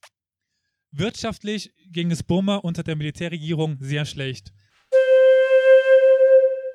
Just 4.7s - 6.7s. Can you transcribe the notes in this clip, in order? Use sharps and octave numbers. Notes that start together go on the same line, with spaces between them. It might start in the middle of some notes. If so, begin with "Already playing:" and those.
C5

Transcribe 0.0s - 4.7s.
Wirtschaftlich ging es Burma unter der Militärregierung sehr schlecht.